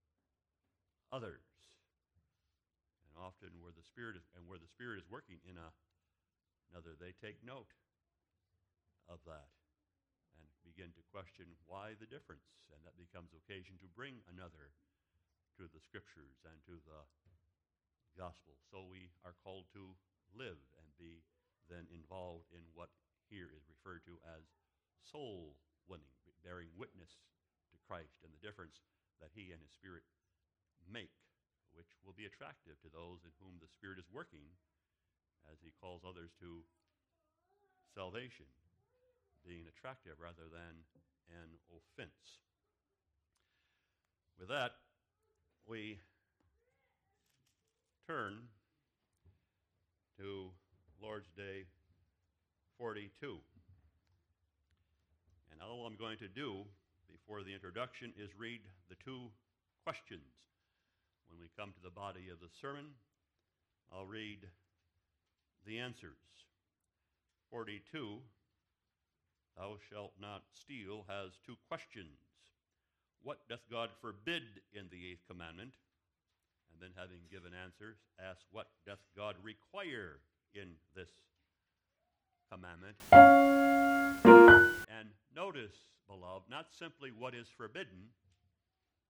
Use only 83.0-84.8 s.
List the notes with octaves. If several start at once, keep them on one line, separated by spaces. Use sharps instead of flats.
C#4 F5
A#3 F4 A#4
F#6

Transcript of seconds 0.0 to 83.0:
others. And often where the spirit is, and where the spirit is working in a, another, they take note of that and begin to question why the difference, and that becomes occasion to bring another to the scriptures and to the gospel. So we are called to live and be then involved in what here is referred to as soul winning, bearing witness to Christ and the difference that He and His Spirit make, which will be attractive to those in whom the Spirit is working as He calls others to salvation, being attractive rather than an offense. With that, we turn to Lord's Day 42. And all I'm going to do before the introduction is read the two questions. When we come to the body of the sermon, I'll read the answers. 42, Thou shalt not steal, has two questions. What doth God forbid in the eighth commandment? And then, having given answers, ask, What doth God require in this commandment?